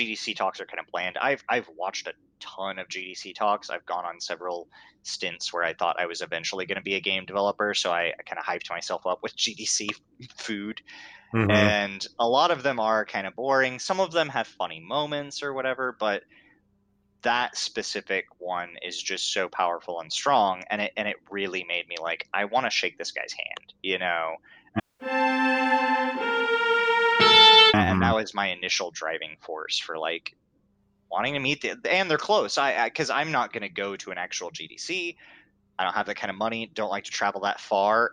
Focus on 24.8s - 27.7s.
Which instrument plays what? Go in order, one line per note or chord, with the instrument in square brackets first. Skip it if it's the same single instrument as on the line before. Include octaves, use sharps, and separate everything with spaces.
[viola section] C4 A5
A#4
[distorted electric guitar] A4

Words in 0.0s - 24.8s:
GDC talks are kind of bland. I've I've watched a ton of GDC talks. I've gone on several stints where I thought I was eventually going to be a game developer, so I, I kind of hyped myself up with GDC food. Mm-hmm. And a lot of them are kind of boring. Some of them have funny moments or whatever, but that specific one is just so powerful and strong and it and it really made me like I want to shake this guy's hand, you know. Mm-hmm.